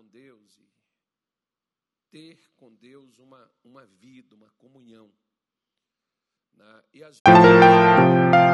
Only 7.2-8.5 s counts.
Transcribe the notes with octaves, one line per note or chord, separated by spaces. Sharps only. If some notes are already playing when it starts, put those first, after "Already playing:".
A2 F3 G5
A5
A#4
G5
C3 F3
F5